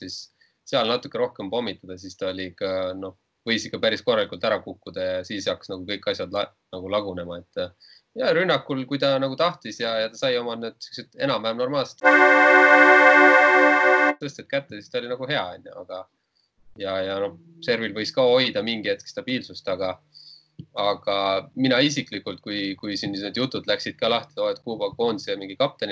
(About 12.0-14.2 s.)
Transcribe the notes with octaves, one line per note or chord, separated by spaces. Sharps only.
D4 F#4 C5